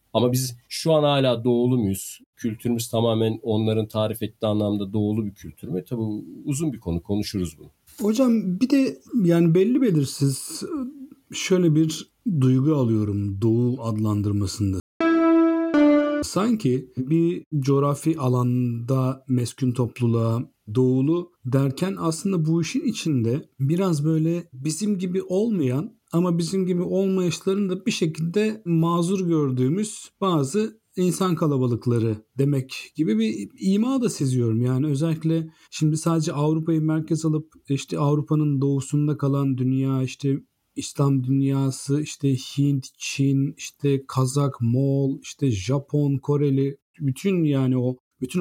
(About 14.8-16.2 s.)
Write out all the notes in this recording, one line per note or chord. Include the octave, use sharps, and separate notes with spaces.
E4
D4